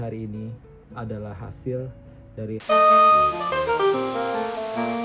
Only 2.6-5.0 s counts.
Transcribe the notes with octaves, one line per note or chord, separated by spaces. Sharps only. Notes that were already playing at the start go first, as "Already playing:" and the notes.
A3 D#5
A3
D2
F3
D5
D#2 C5
A#4
D#3
G4
A#2 C4
A#3
A3
A3
A#2 A#3